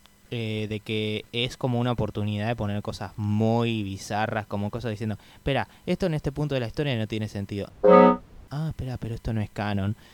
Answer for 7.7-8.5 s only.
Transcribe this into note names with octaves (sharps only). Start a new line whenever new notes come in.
G#2 F#3 B3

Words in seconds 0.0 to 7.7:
eh, de que es como una oportunidad de poner cosas muy bizarras, como cosas diciendo, espera, esto en este punto de la historia no tiene sentido.